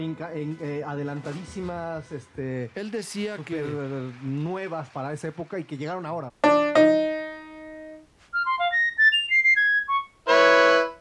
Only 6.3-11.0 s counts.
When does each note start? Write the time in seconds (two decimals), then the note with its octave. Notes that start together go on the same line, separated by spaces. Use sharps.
6.44 D4
6.75 D#4
8.34 F6
8.46 C6
8.59 F5
8.72 A#6
8.98 A6
9.12 F7
9.30 C7
9.44 C7
9.56 G#6
9.88 C#6
10.29 E4 B4 C#5